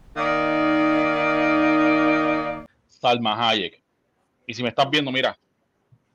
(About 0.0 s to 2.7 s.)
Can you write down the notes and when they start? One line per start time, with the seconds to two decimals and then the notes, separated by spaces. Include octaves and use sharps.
0.17 D#3 A#3 D#4 D5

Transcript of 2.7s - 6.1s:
Salma Hayek. Y si me estás viendo, mira.